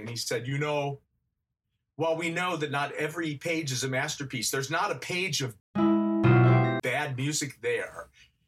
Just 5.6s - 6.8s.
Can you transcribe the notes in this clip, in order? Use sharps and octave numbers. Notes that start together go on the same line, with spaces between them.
G#3 E4
B2 F#3 F4 D#6 E7
G4 C5 E5
A#6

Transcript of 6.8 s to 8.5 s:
bad music there.